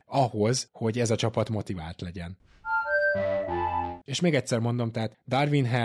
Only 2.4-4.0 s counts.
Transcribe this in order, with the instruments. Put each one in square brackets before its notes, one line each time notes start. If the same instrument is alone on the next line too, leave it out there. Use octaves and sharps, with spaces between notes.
[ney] A5 [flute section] F6
[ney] D5 [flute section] G6
[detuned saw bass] G2 [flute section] E5
[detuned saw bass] F2 [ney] G#5 [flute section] A5 B5